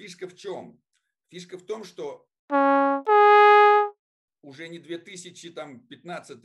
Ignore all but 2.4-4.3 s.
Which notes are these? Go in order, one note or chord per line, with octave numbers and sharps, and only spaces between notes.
C#4
G#4